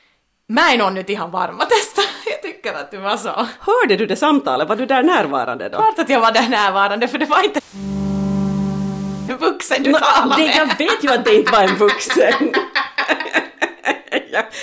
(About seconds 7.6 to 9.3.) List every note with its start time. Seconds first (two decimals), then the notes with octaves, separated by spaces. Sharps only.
7.76 D2 G3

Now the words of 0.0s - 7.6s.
Mä en on nyt ihan varma tästä. Jag tycker att du var så. Hörde du det samtalet? Var du där närvarande då? Klart att jag var där närvarande för det var inte